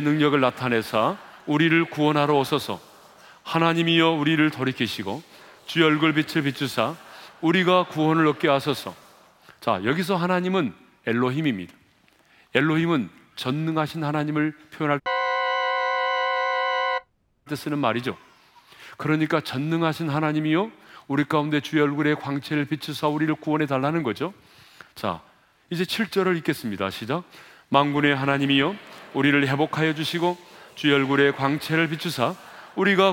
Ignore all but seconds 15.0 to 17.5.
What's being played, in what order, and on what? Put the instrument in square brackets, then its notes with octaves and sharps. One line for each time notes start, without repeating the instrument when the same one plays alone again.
[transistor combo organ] C5 F#5 B5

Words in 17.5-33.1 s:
때 쓰는 말이죠. 그러니까 전능하신 하나님이요 우리 가운데 주의 얼굴에 광채를 비추사 우리를 구원해 달라는 거죠. 자, 이제 7절을 읽겠습니다. 시작. 망군의 하나님이여 우리를 회복하여 주시고 주의 얼굴에 광채를 비추사 우리가